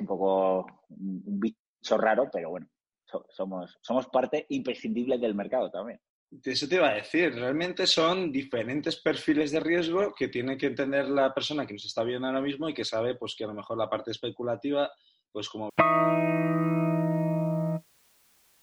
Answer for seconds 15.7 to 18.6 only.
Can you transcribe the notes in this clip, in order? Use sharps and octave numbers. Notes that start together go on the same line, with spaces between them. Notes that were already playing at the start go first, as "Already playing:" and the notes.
E3 D#4 E5 C#6 D#6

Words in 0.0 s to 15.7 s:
un poco un bicho raro, pero bueno, somos, somos parte imprescindible del mercado también. Eso te iba a decir, realmente son diferentes perfiles de riesgo que tiene que entender la persona que nos está viendo ahora mismo y que sabe pues que a lo mejor la parte especulativa, pues como